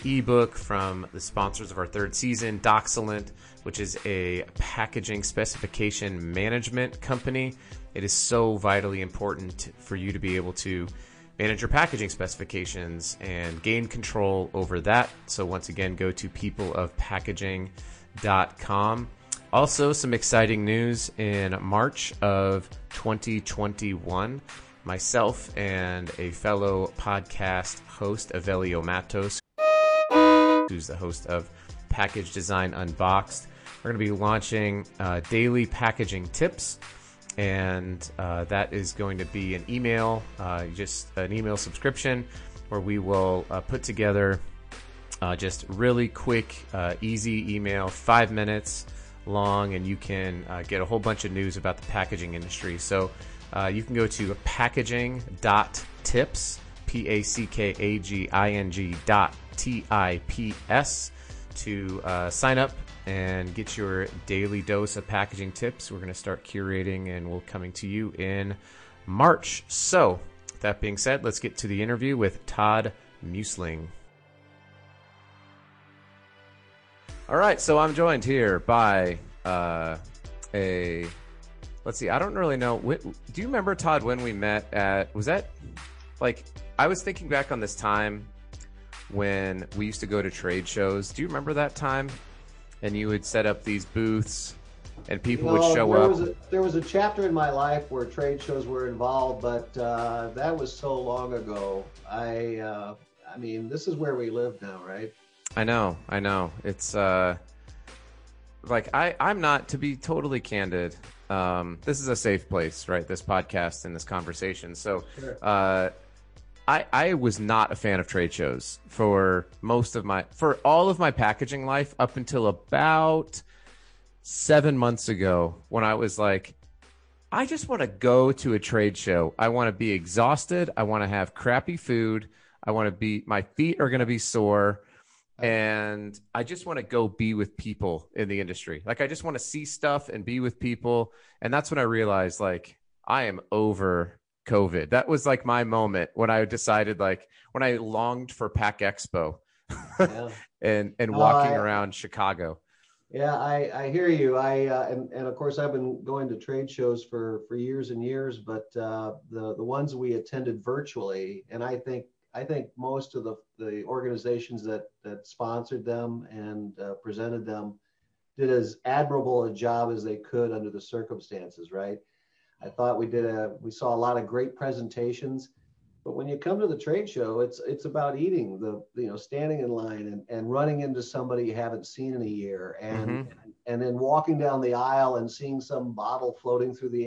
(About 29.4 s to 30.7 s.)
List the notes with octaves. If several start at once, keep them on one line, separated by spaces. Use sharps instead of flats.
D#5
D#4 B4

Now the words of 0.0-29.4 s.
ebook from the sponsors of our third season, Doxalent, which is a packaging specification management company. It is so vitally important for you to be able to manage your packaging specifications and gain control over that. So, once again, go to peopleofpackaging.com. Also, some exciting news in March of 2021. Myself and a fellow podcast host, Avelio Matos,